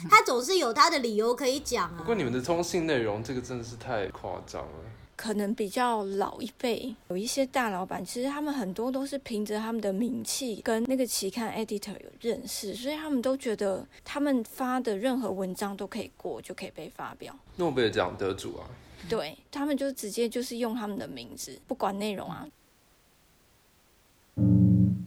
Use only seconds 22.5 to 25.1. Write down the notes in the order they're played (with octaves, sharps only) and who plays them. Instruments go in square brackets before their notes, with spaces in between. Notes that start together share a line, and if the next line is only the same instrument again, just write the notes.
[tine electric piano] F#2 A#2 F3 F#3 G#3 D4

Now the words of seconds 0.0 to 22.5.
他总是有他的理由可以讲啊。不过你们的通信内容，这个真的是太夸张了。可能比较老一辈，有一些大老板，其实他们很多都是凭着他们的名气跟那个期刊 editor 有认识，所以他们都觉得他们发的任何文章都可以过，就可以被发表。诺贝尔奖得主啊，对他们就直接就是用他们的名字，不管内容啊。